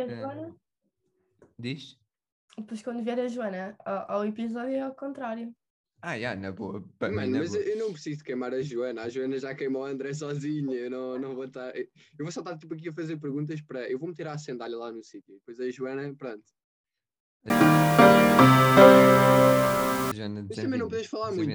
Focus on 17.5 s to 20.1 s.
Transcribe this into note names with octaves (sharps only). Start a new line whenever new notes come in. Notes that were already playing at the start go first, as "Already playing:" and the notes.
Already playing: D#3 G3 A#3
D#3
G3 A#3
C3
G3 C4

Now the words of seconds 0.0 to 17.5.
a É. Joana, Diz? depois quando vier a Joana ao, ao episódio é ao contrário. Ah, já, na boa. Mano, na mas boa. eu não preciso queimar a Joana. A Joana já queimou a André sozinha. Eu não, não vou estar. Eu vou só estar tipo, aqui a fazer perguntas para. Eu vou meter a sandália lá no sítio. Depois a Joana, pronto. A